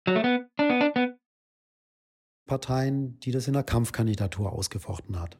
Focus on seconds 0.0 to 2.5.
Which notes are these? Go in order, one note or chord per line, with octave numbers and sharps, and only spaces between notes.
F#3
A3
B3
D4
B3
D4
B3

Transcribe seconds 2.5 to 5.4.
Parteien, die das in der Kampfkandidatur ausgefochten hat.